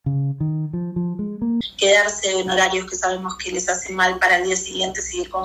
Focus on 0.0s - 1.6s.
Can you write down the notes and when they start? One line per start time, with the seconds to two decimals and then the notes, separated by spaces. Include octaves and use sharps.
0.06 C#3
0.40 D#3
0.73 F3
0.96 F3
1.19 G#3
1.42 A#3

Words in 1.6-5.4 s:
quedarse en horarios que sabemos que les hace mal para el día siguiente seguir con